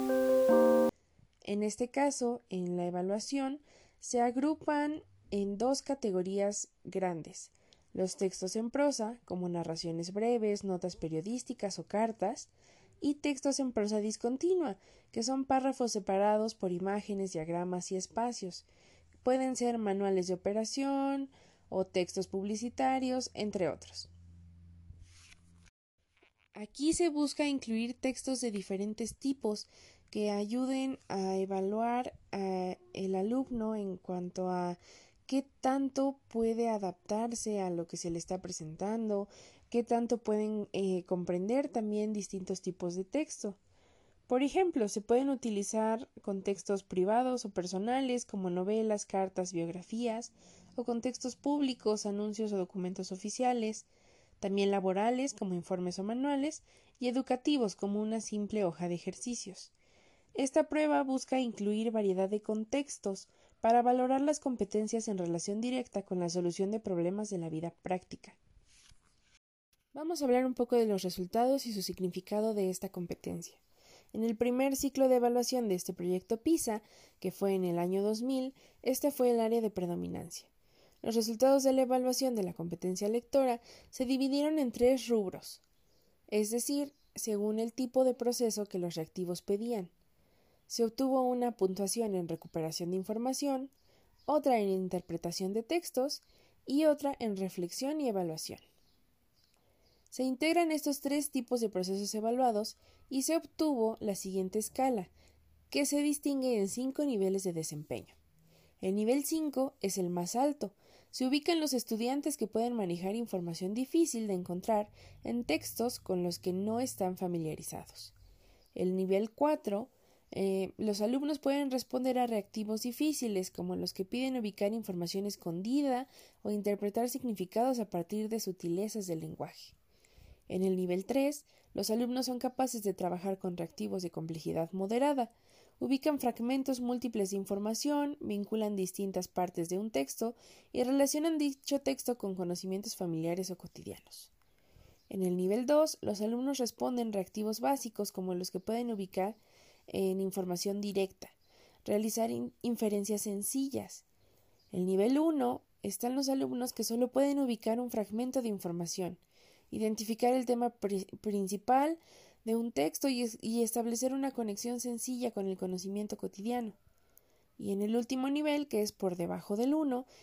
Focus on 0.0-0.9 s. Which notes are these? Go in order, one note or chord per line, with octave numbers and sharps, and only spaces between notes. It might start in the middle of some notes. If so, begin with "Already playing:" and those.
Already playing: C4 G4
C5
C5
A#3 D#4 G4 C5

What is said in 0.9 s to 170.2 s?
En este caso, en la evaluación, se agrupan en dos categorías grandes los textos en prosa, como narraciones breves, notas periodísticas o cartas, y textos en prosa discontinua, que son párrafos separados por imágenes, diagramas y espacios. Pueden ser manuales de operación o textos publicitarios, entre otros. Aquí se busca incluir textos de diferentes tipos que ayuden a evaluar al alumno en cuanto a qué tanto puede adaptarse a lo que se le está presentando, qué tanto pueden eh, comprender también distintos tipos de texto. Por ejemplo, se pueden utilizar contextos privados o personales como novelas, cartas, biografías, o contextos públicos, anuncios o documentos oficiales, también laborales como informes o manuales, y educativos como una simple hoja de ejercicios. Esta prueba busca incluir variedad de contextos, para valorar las competencias en relación directa con la solución de problemas de la vida práctica. Vamos a hablar un poco de los resultados y su significado de esta competencia. En el primer ciclo de evaluación de este proyecto PISA, que fue en el año 2000, este fue el área de predominancia. Los resultados de la evaluación de la competencia lectora se dividieron en tres rubros, es decir, según el tipo de proceso que los reactivos pedían se obtuvo una puntuación en recuperación de información, otra en interpretación de textos y otra en reflexión y evaluación. Se integran estos tres tipos de procesos evaluados y se obtuvo la siguiente escala, que se distingue en cinco niveles de desempeño. El nivel 5 es el más alto. Se ubican los estudiantes que pueden manejar información difícil de encontrar en textos con los que no están familiarizados. El nivel 4 eh, los alumnos pueden responder a reactivos difíciles, como los que piden ubicar información escondida o interpretar significados a partir de sutilezas del lenguaje. En el nivel 3, los alumnos son capaces de trabajar con reactivos de complejidad moderada, ubican fragmentos múltiples de información, vinculan distintas partes de un texto y relacionan dicho texto con conocimientos familiares o cotidianos. En el nivel 2, los alumnos responden reactivos básicos como los que pueden ubicar en información directa, realizar inferencias sencillas. El nivel 1 están los alumnos que solo pueden ubicar un fragmento de información, identificar el tema principal de un texto y, y establecer una conexión sencilla con el conocimiento cotidiano. Y en el último nivel, que es por debajo del 1,